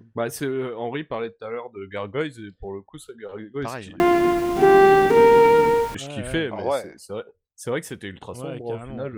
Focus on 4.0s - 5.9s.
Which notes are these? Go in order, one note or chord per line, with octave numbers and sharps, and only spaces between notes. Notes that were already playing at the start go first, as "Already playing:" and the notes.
Already playing: F4
G4
A#4